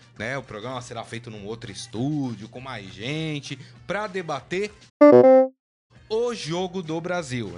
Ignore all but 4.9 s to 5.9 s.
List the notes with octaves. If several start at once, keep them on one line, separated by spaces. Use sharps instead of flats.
D4
B2
C4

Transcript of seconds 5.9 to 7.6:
o jogo do Brasil.